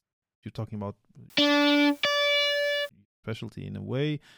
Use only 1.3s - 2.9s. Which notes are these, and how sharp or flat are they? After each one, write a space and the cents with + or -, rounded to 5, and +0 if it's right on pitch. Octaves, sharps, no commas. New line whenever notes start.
D4 -20
D5 -25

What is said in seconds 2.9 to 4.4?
specialty in a way.